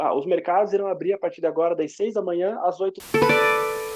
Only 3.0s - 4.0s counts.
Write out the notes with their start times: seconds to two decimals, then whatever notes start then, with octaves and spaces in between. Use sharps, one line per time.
3.14 A4
3.22 B4
3.29 D5